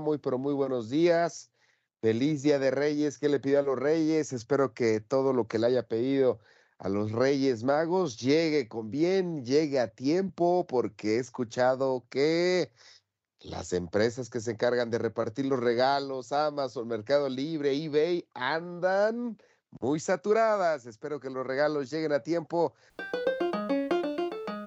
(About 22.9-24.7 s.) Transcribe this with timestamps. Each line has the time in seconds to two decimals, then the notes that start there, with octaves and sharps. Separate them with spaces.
22.99 G4
23.13 B4
23.27 C5
23.40 F4
23.53 G#3
23.69 C#4
23.91 F4
24.03 D4
24.18 F4
24.32 A4
24.47 G#3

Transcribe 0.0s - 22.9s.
Muy, pero muy buenos días. Feliz Día de Reyes. ¿Qué le pidió a los Reyes? Espero que todo lo que le haya pedido a los Reyes Magos llegue con bien, llegue a tiempo, porque he escuchado que las empresas que se encargan de repartir los regalos, Amazon, Mercado Libre, eBay, andan muy saturadas. Espero que los regalos lleguen a tiempo